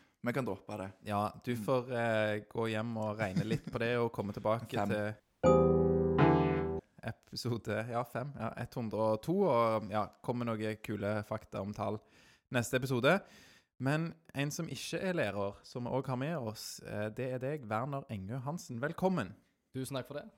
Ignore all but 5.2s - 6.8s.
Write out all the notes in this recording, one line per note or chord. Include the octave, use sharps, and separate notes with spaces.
E2 G3 C5 G#5 D#6
D3 E3